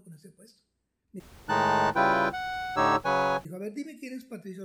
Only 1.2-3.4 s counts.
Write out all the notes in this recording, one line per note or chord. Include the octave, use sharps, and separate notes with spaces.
A2 D#3 G#3 D#4 A5 F#6
C#3 G3 E4 F4 B4 G5
F#5
A2 D3 D#4 G4 C#5 E6
C#3 F#3 B4 C#5 G#5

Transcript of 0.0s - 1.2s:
con ese puesto. Me